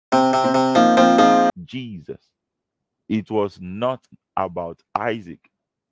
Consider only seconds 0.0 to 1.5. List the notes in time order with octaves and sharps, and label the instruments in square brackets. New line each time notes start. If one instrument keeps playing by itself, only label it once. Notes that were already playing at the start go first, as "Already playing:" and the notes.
[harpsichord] C3 [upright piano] C4
[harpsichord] C3
[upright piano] C4
[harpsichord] C3
[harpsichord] F3 [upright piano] A#3 D#4
[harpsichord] F3 [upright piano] C4 F4
[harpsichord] F3 [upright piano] D#4 G#4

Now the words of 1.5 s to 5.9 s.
Jesus. It was not about Isaac.